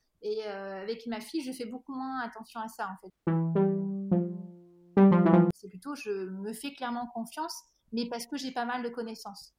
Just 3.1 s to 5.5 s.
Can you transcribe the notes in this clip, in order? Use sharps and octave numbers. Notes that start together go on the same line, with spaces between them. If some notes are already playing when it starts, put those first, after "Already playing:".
E3
G3
F3
G3
F3
E3
F3